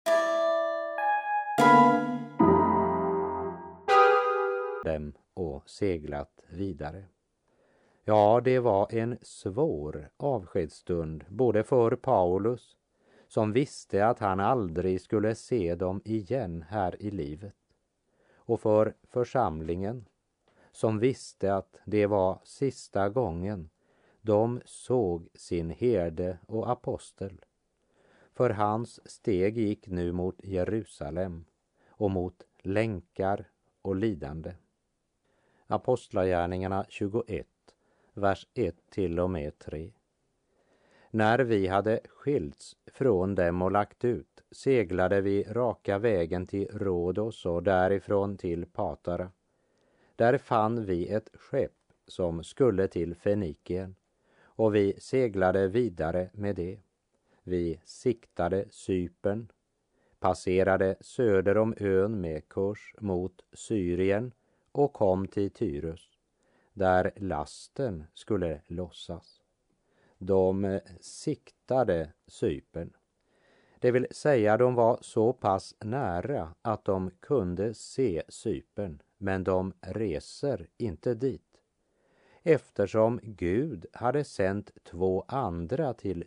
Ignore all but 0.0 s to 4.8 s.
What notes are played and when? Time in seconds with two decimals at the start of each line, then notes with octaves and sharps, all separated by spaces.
0.06 E4 D5
0.98 G#5
1.58 D3 A#3 B3 F5 G#5 B5
2.39 F2 G3 A3 D#4 A#5 B5
3.88 G4 G#4 B4 G5 D#6 F6